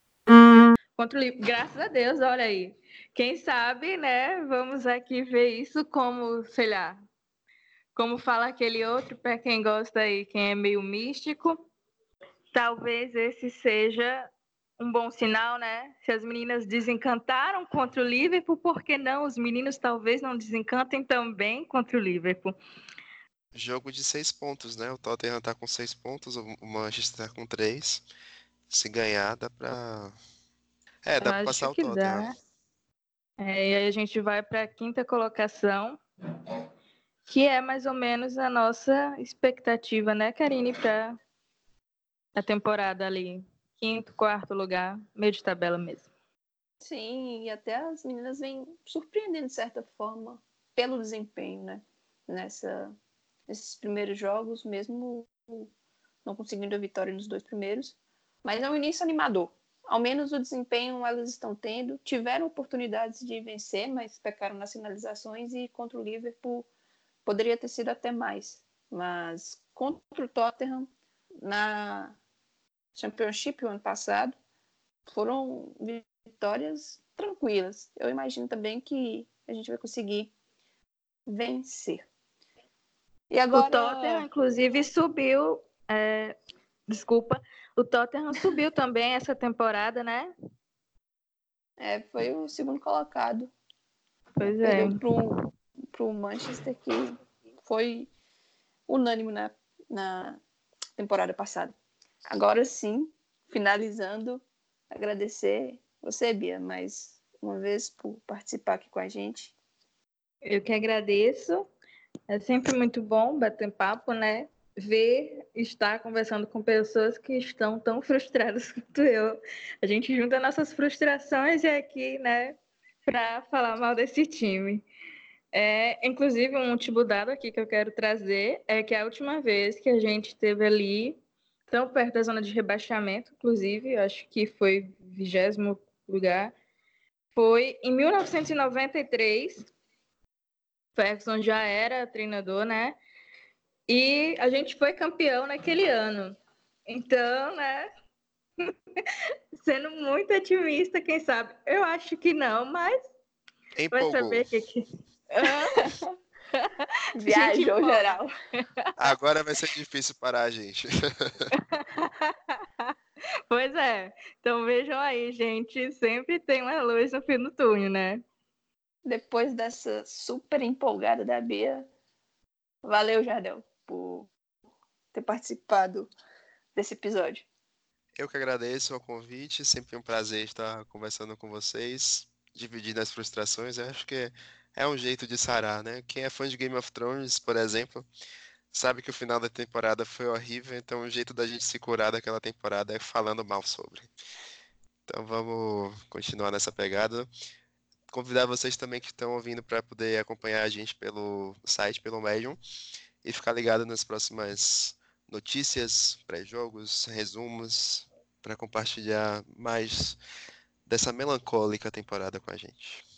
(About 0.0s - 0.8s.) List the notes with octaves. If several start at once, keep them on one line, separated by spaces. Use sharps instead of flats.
A#3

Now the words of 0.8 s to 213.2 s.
contra o Liverpool. Graças a Deus, olha aí. Quem sabe, né? Vamos aqui ver isso como, sei lá, como fala aquele outro, para quem gosta aí, quem é meio místico. Talvez esse seja um bom sinal, né? Se as meninas desencantaram contra o Liverpool, por que não? Os meninos talvez não desencantem também contra o Liverpool. Jogo de seis pontos, né? O Tottenham tá com seis pontos, o Manchester tá com três. Se ganhar, dá pra. É, dá pra passar o Tottenham. Dá. É, e aí a gente vai para a quinta colocação, que é mais ou menos a nossa expectativa, né, Karine, para a temporada ali quinto, quarto lugar, meio de tabela mesmo. Sim, e até as meninas vêm surpreendendo de certa forma pelo desempenho, né? Nessa, nesses primeiros jogos, mesmo não conseguindo a vitória nos dois primeiros. Mas é um início animador. Ao menos o desempenho elas estão tendo. Tiveram oportunidades de vencer, mas pecaram nas finalizações e contra o Liverpool poderia ter sido até mais. Mas contra o Tottenham, na Championship o ano passado, foram vitórias tranquilas. Eu imagino também que a gente vai conseguir vencer. E agora... O Tottenham, inclusive, subiu. É... Desculpa. O Tottenham subiu também essa temporada, né? É, foi o segundo colocado. Pois é. Pro, pro Manchester, que foi unânime na, na temporada passada. Agora sim, finalizando, agradecer você, Bia, mais uma vez por participar aqui com a gente. Eu que agradeço. É sempre muito bom bater papo, né? ver, estar conversando com pessoas que estão tão frustradas quanto eu. A gente junta nossas frustrações e é aqui, né, para falar mal desse time. É, inclusive, um último dado aqui que eu quero trazer é que a última vez que a gente esteve ali, tão perto da zona de rebaixamento, inclusive, acho que foi vigésimo lugar, foi em 1993. Ferguson já era treinador, né? E a gente foi campeão naquele ano. Então, né? Sendo muito otimista, quem sabe? Eu acho que não, mas Empolgou. vai saber o que, que... Viajou Gente, geral. Agora vai ser difícil parar a gente. pois é. Então vejam aí, gente. Sempre tem uma luz no fim do túnel, né? Depois dessa super empolgada da Bia, valeu, Jardel, por ter participado desse episódio. Eu que agradeço o convite, sempre um prazer estar conversando com vocês, dividindo as frustrações. Eu acho que é um jeito de sarar, né? Quem é fã de Game of Thrones, por exemplo, sabe que o final da temporada foi horrível, então o jeito da gente se curar daquela temporada é falando mal sobre. Então vamos continuar nessa pegada. Convidar vocês também que estão ouvindo para poder acompanhar a gente pelo site, pelo Medium, e ficar ligado nas próximas notícias, pré-jogos, resumos, para compartilhar mais dessa melancólica temporada com a gente.